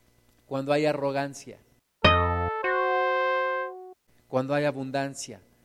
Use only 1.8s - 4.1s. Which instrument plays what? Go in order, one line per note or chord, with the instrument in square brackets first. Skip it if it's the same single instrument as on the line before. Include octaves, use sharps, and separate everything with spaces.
[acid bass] F2 [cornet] A4 [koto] D#5
[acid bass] F#4 [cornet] C5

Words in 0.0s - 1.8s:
cuando hay arrogancia,